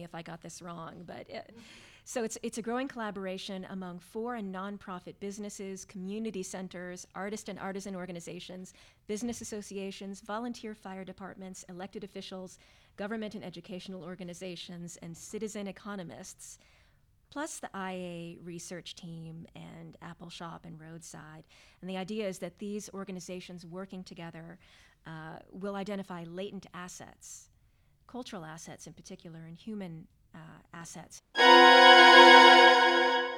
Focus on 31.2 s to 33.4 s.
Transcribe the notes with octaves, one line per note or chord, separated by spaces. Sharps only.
C4 F4 B4 F#5 A#5 G#6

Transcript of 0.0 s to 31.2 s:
if I got this wrong. But it, so it's it's a growing collaboration among for and nonprofit businesses, community centers, artist and artisan organizations, business associations, volunteer fire departments, elected officials, government and educational organizations, and citizen economists plus the IA research team and Appalshop and Roadside. And the idea is that these organizations working together uh, will identify latent assets, cultural assets in particular, and human uh, assets